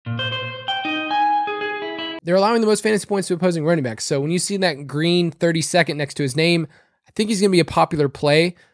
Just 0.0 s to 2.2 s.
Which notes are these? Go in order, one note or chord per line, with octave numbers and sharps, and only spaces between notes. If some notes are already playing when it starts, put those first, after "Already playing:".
A#2
C5
C5
G5
D#4
G#5
G#4
G#4
E4
E4